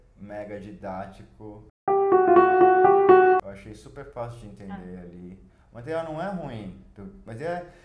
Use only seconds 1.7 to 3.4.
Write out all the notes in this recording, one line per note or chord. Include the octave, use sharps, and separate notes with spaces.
G4
F#4
F4
F#4
F#4
G4
F#4